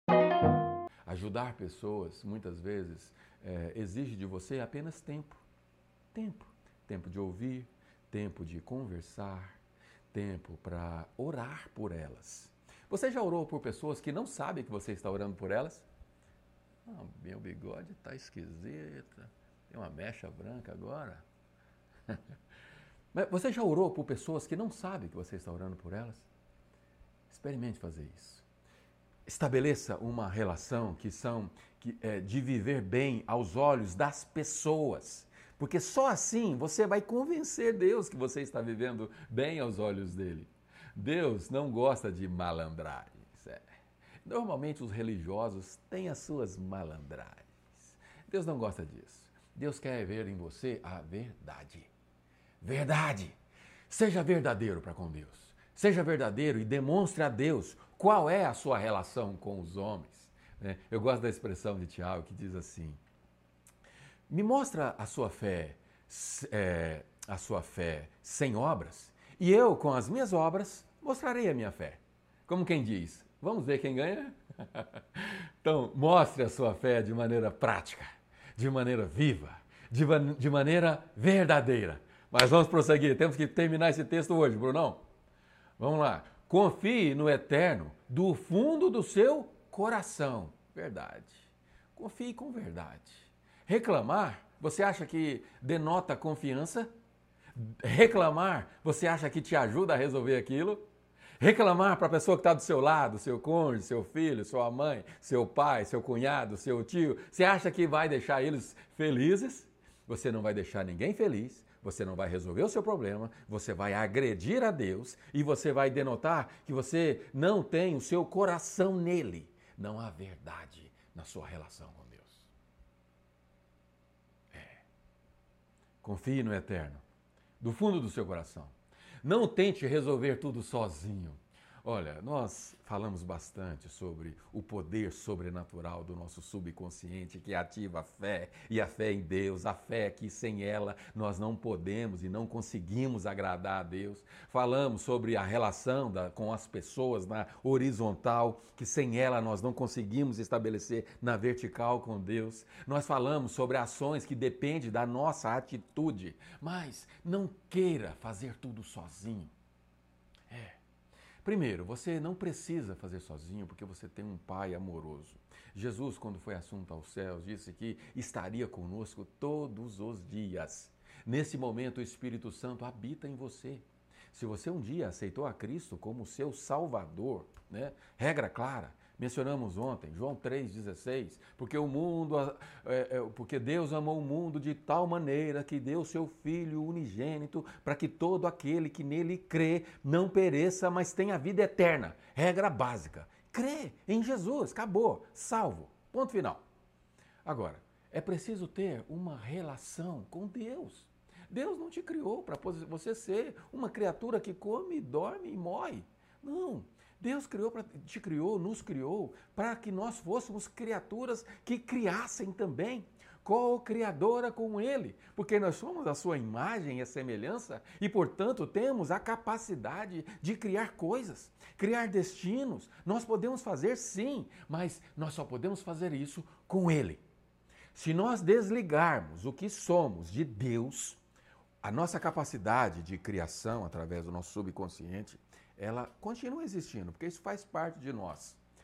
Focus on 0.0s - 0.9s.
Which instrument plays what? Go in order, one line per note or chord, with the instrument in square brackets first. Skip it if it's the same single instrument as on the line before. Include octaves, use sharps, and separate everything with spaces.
[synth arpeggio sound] F3 B3 F#4 B4 D#5 [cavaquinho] G#4
[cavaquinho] D#4
F4
[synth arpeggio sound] F#2 D#3 G#3 B3